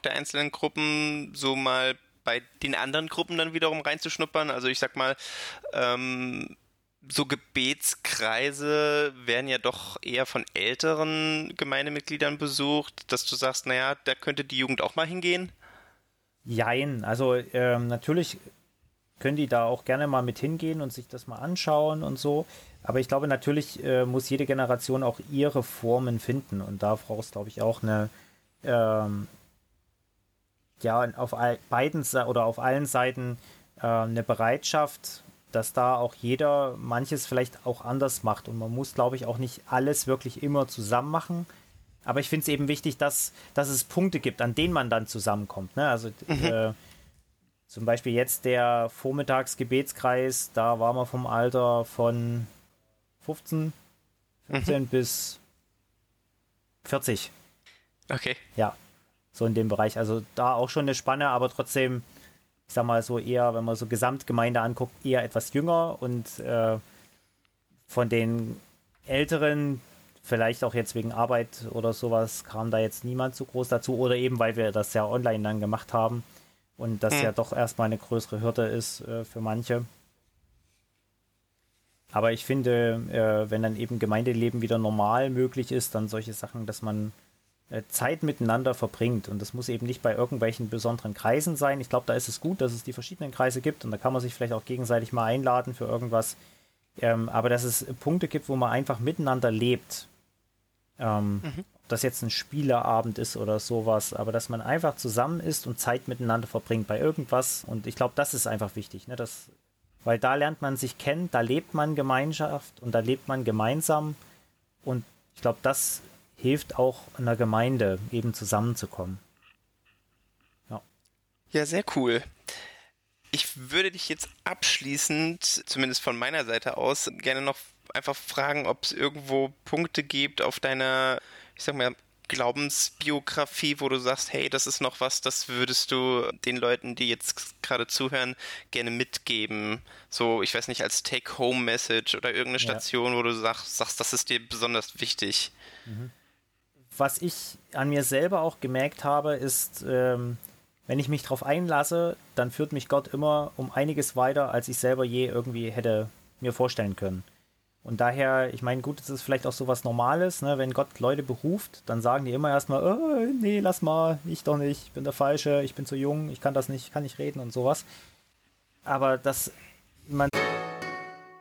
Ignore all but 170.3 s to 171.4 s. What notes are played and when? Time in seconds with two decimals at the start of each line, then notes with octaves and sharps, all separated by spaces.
170.33 E3 C#4 F#4 A4 D#5
170.82 F#4